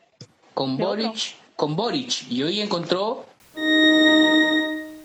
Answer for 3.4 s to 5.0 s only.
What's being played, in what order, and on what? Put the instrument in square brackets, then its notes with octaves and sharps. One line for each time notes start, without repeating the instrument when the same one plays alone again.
[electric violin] D#4 A#6